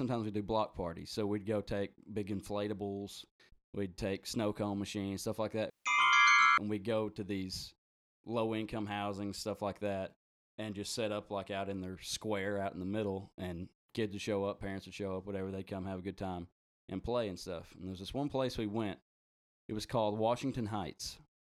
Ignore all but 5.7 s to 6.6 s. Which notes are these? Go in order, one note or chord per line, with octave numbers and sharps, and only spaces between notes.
B5 D6 D#6 C7 D7 D#7
C6 C#6 F6 C#7 F#7 G7
D6 D#6 F6 G#6 C7 D7
F6 F#6 C7 C#7
E6 F6 C#7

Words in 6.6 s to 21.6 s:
And we'd go to these low income housing, stuff like that. and just set up like out in their square out in the middle, and kids would show up, parents would show up, whatever. They'd come have a good time and play and stuff. And there's this one place we went. It was called Washington Heights,